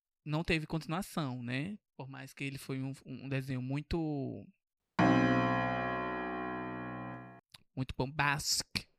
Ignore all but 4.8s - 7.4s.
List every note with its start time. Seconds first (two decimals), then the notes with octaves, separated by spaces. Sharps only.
4.99 B1 C4